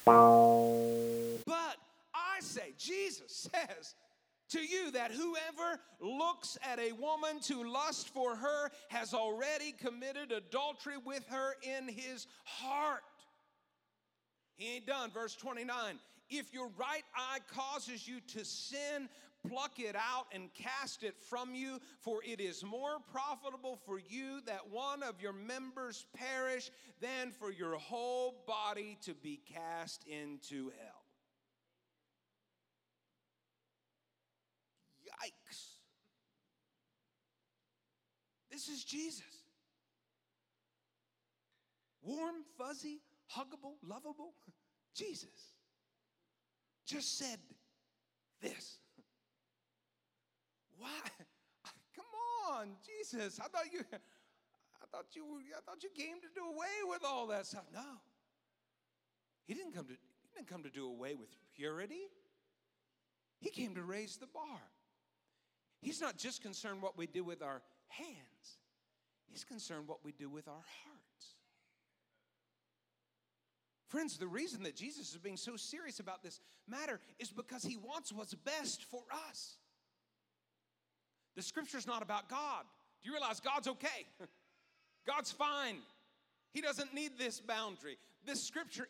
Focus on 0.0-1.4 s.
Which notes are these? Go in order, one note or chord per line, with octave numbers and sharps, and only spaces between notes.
A#2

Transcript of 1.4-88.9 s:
but I say, Jesus says, to you that whoever looks at a woman to lust for her has already committed adultery with her in his heart. He ain't done. Verse 29 If your right eye causes you to sin, pluck it out and cast it from you, for it is more profitable for you that one of your members perish than for your whole body to be cast into hell. Yikes. This is Jesus. Warm, fuzzy, huggable, lovable. Jesus just said this. Why? Come on, Jesus. I thought you I thought you I thought you came to do away with all that stuff. No. He didn't come to he didn't come to do away with purity. He came to raise the bar. He's not just concerned what we do with our hands. He's concerned what we do with our hearts. Friends, the reason that Jesus is being so serious about this matter is because he wants what's best for us. The scripture's not about God. Do you realize God's okay? God's fine. He doesn't need this boundary. This scripture